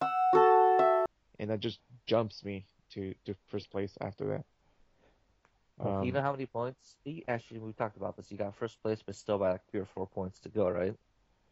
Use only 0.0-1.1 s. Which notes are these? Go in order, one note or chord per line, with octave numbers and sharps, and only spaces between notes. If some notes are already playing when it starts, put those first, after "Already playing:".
F#5 E6
F#4 A4 A5
E5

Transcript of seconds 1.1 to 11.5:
and that just jumps me to to first place after that. Um, know how many points? Actually, we talked about this. You got first place, but still by like three or four points to go, right?